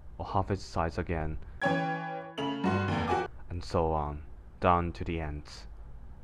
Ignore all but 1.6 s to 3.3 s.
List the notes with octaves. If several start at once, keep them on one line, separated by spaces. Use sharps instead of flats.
E3 C#4 C#5 G5 G#6
C#3 A3 F7 F#7
G2 F#4 C6
F1 D#2
F#4 G4 G#5 D6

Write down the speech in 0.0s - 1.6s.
or half its size again,